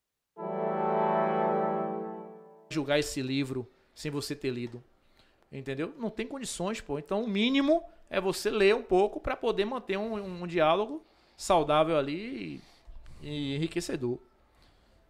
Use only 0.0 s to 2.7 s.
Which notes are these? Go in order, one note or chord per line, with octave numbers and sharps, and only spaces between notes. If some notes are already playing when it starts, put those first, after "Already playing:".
E3 F#3 G3 A3 E4 A4